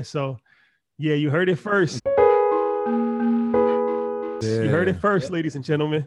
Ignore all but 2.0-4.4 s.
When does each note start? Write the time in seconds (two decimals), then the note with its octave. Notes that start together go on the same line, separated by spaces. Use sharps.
2.06 C#5
2.17 G#4 A#4 B4
2.52 E4
2.86 A#3
3.20 A#3
3.54 E4 G#4 B4
3.88 E4
4.23 E4